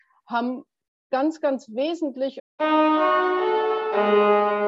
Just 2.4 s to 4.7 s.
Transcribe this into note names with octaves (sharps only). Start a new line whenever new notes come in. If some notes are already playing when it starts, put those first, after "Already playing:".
D#4
F#4
A4
G#3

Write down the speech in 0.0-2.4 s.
haben ganz, ganz wesentlich